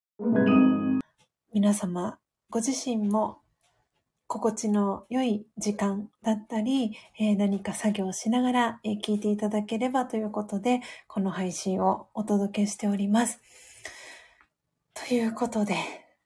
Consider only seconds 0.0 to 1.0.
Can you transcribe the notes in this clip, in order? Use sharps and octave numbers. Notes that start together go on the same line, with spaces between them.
G#3 A#3 B3
C2 G#2 G#3 B4 G#6
G#1 F2 D#4 D#6 D#7 F#7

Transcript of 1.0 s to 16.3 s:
皆様、ご自身も心地の良い時間だったり、えー、何か作業しながら、えー、聞いていただければということで、この配信をお届けしております。ということで、